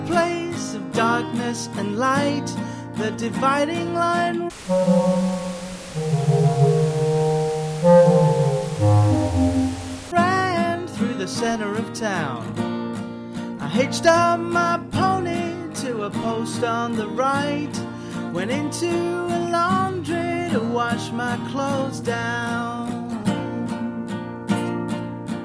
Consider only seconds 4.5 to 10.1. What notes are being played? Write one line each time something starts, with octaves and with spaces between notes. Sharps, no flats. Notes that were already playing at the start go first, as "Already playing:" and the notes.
F#3
F3
F#3
D#3
C#3
D#3
C#3
D#3
F3
D#3
C#3
G#2
F2
F2